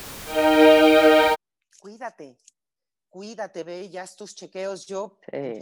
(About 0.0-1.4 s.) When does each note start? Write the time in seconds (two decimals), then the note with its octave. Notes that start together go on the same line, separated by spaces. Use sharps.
0.24 D#4 A#4 D#5 G5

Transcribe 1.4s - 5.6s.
cuídate, cuídate, ve, ya haz tus chequeos, yo Sí.